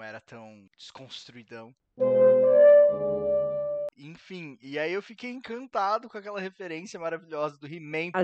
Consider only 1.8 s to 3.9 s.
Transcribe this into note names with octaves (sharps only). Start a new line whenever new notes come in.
B2 G#3 B3 C5
D5
D#2 D3 G#3 D5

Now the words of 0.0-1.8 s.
era tão desconstruidão.